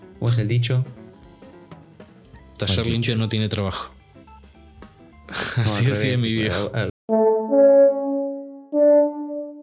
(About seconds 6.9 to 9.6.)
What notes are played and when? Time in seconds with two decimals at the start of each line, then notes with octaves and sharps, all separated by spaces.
7.09 A3
7.51 C#4
8.73 D4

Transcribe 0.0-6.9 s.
¿Cómo es el dicho? Taller dicho. no tiene trabajo. No, Así revés. mi viejo.